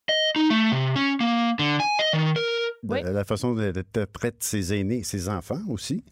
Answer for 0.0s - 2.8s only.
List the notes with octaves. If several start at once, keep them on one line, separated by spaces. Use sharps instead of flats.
D#5
D#4
A3
C3
C#4
A#3
D3
G#5
D#5
D#3
A#4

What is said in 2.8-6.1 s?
de Oui. la façon dont elle traite ses aînés, ses enfants aussi.